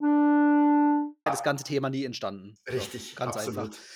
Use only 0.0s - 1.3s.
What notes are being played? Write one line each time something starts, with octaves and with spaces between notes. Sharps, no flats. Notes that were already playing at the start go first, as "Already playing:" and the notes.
D4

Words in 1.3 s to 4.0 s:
wäre das ganze Thema nie entstanden. Richtig, so, ganz absolut. einfach.